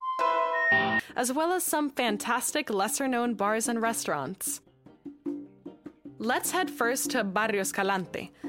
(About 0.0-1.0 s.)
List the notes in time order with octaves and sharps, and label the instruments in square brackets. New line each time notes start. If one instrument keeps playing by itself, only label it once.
[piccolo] C6
[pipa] B4 E5
[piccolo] A#6
[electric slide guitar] A2 G4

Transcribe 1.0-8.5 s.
as well as some fantastic lesser known bars and restaurants. Let's head first to Barrio Escalante,